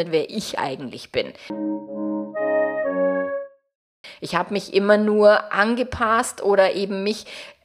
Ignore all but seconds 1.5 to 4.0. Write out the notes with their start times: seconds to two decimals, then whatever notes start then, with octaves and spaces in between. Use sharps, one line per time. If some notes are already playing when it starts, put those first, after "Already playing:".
Already playing: C#3 G#3 D#4
1.86 C#3 G#3 D#4
2.34 C#3 G#3 D#4 D#5
2.84 F#2 F#3 C#4 C#5